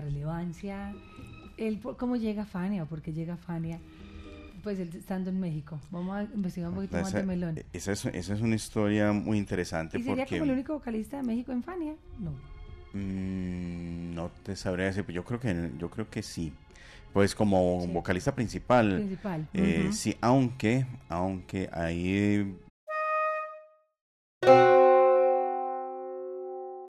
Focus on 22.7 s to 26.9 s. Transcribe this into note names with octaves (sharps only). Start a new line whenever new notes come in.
D#5
C4 F#4